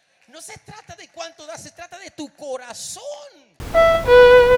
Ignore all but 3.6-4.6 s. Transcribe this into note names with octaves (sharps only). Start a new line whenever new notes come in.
E5
B4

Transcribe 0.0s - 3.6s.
No se trata de cuánto das, se trata de tu corazón